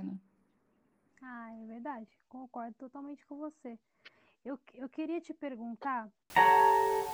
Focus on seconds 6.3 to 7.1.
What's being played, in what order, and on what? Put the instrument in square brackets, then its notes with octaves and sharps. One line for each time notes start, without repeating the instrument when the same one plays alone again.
[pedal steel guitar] G4 A4 C#5 F#5 A#5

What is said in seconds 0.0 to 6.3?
Né? Ah, é verdade. Concordo totalmente com você. Eu, eu queria te perguntar,